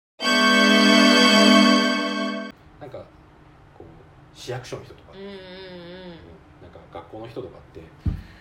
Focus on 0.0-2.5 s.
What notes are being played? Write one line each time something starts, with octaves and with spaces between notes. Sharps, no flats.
G#3 B3 D4 E5 C#6 G6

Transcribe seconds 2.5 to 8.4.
なんかこう市役所の人とか、うんうんうん、なんか学校の人とかって